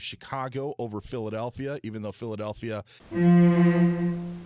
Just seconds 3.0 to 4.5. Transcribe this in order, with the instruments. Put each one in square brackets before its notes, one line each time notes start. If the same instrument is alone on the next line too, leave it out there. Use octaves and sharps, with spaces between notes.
[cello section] F3